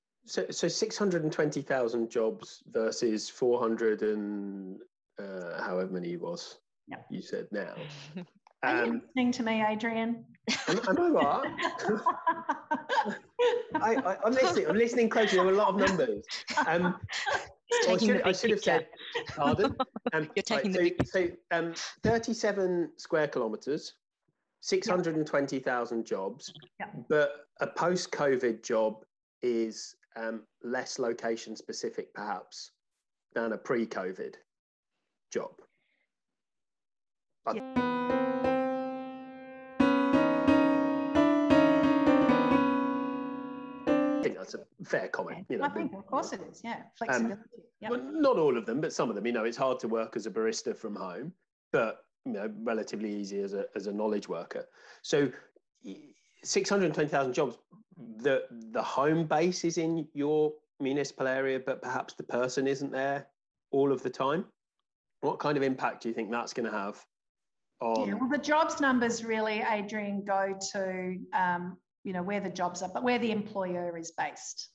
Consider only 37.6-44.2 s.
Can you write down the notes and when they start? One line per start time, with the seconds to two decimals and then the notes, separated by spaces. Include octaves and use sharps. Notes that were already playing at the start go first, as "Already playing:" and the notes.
Already playing: C4
37.76 B3
38.10 C4
38.44 C4
39.80 B3 C#4
40.13 C#4 D#4
40.47 C#4 D#4
41.15 D4 E4
41.50 C#4 D#4
41.83 C#4 D#4
42.06 C4 D4
42.21 D4
42.29 B3 C#4
42.51 B3 C#4
43.87 C4 D4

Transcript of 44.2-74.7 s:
think that's a fair comment. You know, I think, of course, it is. Yeah, um, flexibility. Um, yep. well, not all of them, but some of them. You know, it's hard to work as a barista from home, but you know, relatively easy as a as a knowledge worker. So, six hundred twenty thousand jobs. The the home base is in your municipal area, but perhaps the person isn't there all of the time. What kind of impact do you think that's going to have? On... Yeah, well, the jobs numbers really, Adrian, go to um, you know where the jobs are, but where the employer is based.